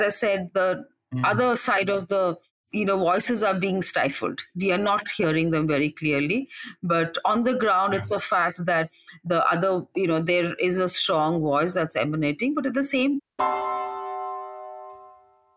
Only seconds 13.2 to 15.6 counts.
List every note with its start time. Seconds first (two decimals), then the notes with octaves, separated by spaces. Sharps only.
13.39 G4 D#5 F#5 A5 C6 E6